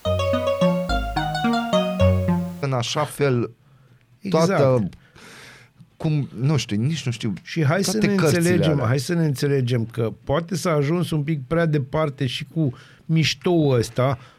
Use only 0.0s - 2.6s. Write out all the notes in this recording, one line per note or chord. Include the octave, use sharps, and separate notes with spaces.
F#2 D#5
C#5
B3 D#5
C#5
F3 C#5
G#1 F5
D#3 F#5
F#5
A#3
F5
F#3 D#5
F#2 C#5
F3